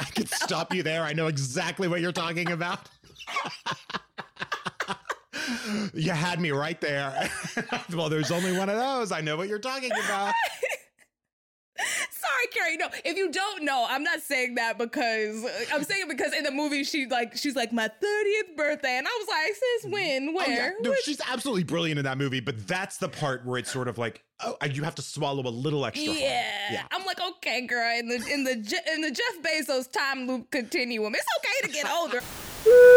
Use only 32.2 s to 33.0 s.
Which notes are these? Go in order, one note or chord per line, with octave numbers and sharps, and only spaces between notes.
A4
B4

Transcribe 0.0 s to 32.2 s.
I could stop you there. I know exactly what you're talking about. you had me right there. well, there's only one of those. I know what you're talking about. Sorry, Carey. No, if you don't know, I'm not saying that because I'm saying it because in the movie she like she's like my 30th birthday, and I was like, sis, when, Oh, where? yeah. No, Which- she's absolutely brilliant in that movie, but that's the part where it's sort of like, oh, you have to swallow a little extra. Yeah. Yeah. I'm like, okay, girl. In the in the in the Jeff Bezos time loop continuum, it's okay to get older.